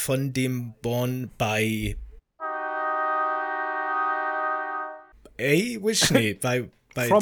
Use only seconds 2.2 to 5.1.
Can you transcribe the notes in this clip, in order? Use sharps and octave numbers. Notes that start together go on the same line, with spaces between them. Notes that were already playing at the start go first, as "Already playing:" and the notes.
D#4 F#4 G4 D#5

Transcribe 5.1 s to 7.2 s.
A-Wish, nee, bei bei from.